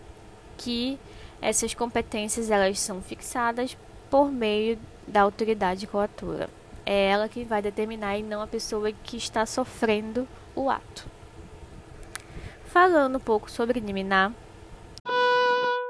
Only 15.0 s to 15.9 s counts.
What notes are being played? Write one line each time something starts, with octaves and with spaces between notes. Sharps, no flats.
B4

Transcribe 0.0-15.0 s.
que essas competências elas são fixadas por meio da autoridade coatora. É ela que vai determinar e não a pessoa que está sofrendo o ato. Falando um pouco sobre liminar,